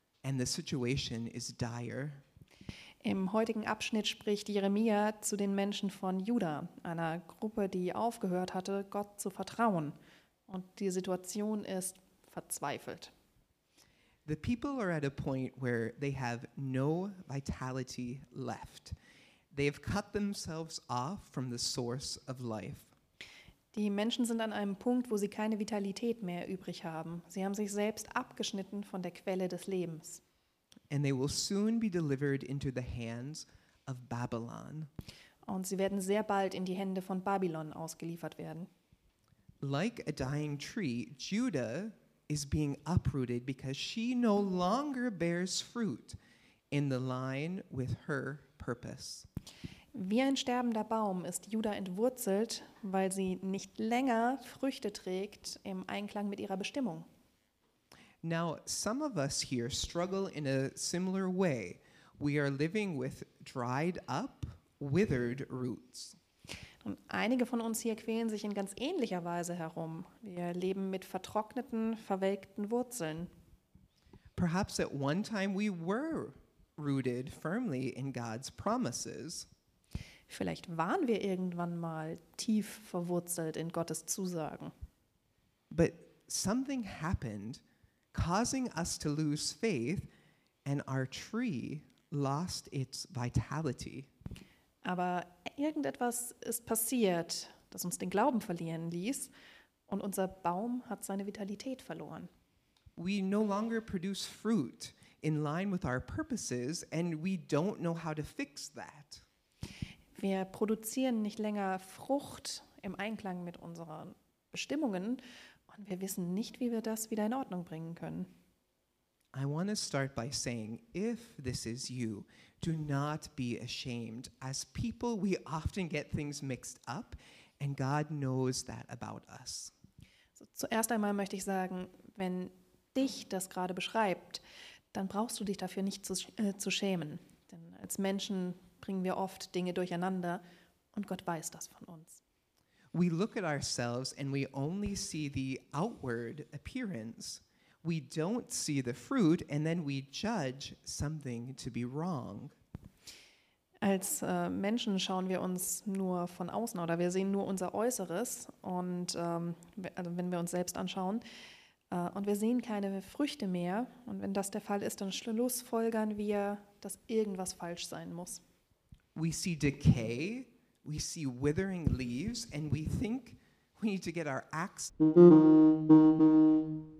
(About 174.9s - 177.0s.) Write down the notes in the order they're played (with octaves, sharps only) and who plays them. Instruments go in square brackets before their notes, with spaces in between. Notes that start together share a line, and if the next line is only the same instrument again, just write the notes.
[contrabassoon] D#3
F3
D#3
D#3
D#3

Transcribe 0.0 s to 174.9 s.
and the situation is dire. Im heutigen Abschnitt spricht Jeremia zu den Menschen von Juda, einer Gruppe, die aufgehört hatte, Gott zu vertrauen. Und die Situation ist verzweifelt. The people are at a point where they have no vitality left. They have cut themselves off from the source of life. Die Menschen sind an einem Punkt, wo sie keine Vitalität mehr übrig haben. Sie haben sich selbst abgeschnitten von der Quelle des Lebens. And they will soon be delivered into the hands of Babylon. Und sie werden sehr bald in die Hände von Babylon ausgeliefert werden. Like a dying tree, Judah is being uprooted because she no longer bears fruit in the line with her purpose. Wie ein sterbender Baum ist Juda entwurzelt, weil sie nicht länger Früchte trägt im Einklang mit ihrer Bestimmung. Now, some of us here struggle in a similar way. We are living with dried up, withered roots. Und einige von uns hier quälen sich in ganz ähnlicher Weise herum. Wir leben mit vertrockneten, verwelkten Wurzeln. Perhaps at one time we were rooted firmly in God's promises. Vielleicht waren wir irgendwann mal tief verwurzelt in Gottes Zusagen. But something happened causing us to lose faith, and our tree lost its vitality. Aber irgendetwas ist passiert, das uns den Glauben verlieren ließ und unser Baum hat seine Vitalität verloren. We no longer produce fruit in line with our purposes, and we don't know how to fix that. Wir produzieren nicht länger Frucht im Einklang mit unseren Bestimmungen und wir wissen nicht, wie wir das wieder in Ordnung bringen können. I want to start by saying if this is you, do not be ashamed. As people, we often get things mixed up, and God knows that about us. So, zuerst einmal möchte ich sagen, wenn dich das gerade beschreibt, dann brauchst du dich dafür nicht zu, äh, zu schämen. Denn als Menschen bringen wir oft Dinge durcheinander und Gott weiß das von uns. We look at ourselves and we only see the outward appearance. We don't see the fruit, and then we judge something to be wrong. Als äh, Menschen schauen wir uns nur von außen oder wir sehen nur unser Äußeres und ähm, we- also wenn wir uns selbst anschauen äh, und wir sehen keine Früchte mehr und wenn das der Fall ist, dann schlussfolgern wir, dass irgendwas falsch sein muss. We see decay, we see withering leaves, and we think we need to get our acts